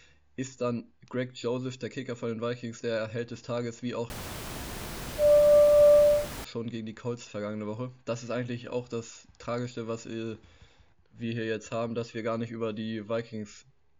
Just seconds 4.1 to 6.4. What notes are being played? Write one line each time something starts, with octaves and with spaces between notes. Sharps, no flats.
D5